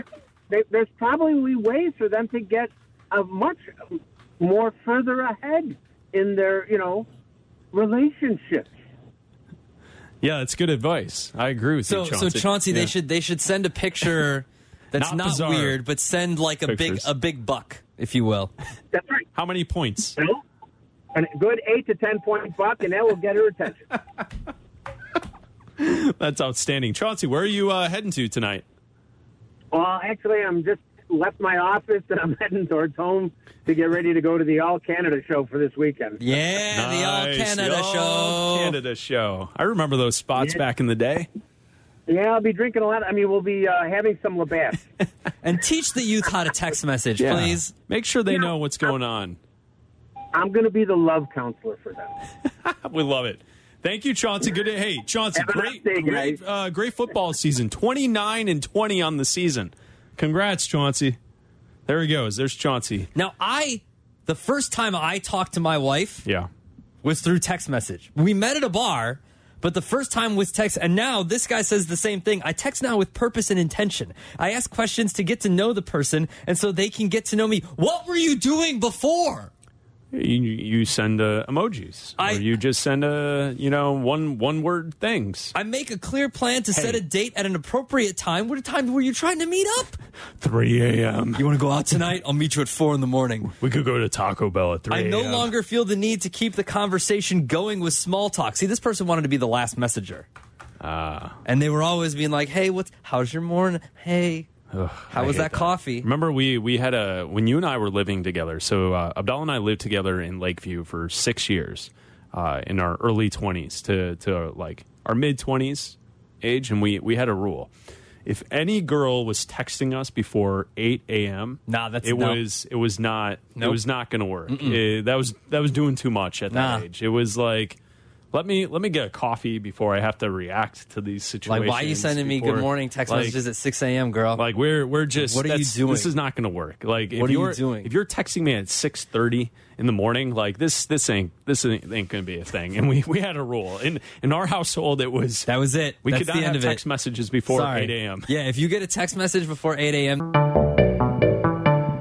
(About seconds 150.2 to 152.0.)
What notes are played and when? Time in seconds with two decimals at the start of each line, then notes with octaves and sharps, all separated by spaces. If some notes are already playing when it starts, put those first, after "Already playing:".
Already playing: E3
150.34 D3 D5
150.55 D2
150.78 B1 D5
151.00 B2
151.22 A1 D5
151.44 E3
151.66 D3 D5